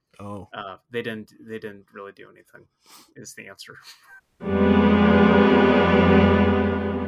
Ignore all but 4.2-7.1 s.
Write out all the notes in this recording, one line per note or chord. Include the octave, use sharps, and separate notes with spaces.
F2 G3 G#3 B3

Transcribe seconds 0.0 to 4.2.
oh Uh, they didn't. They didn't really do anything. Is the answer.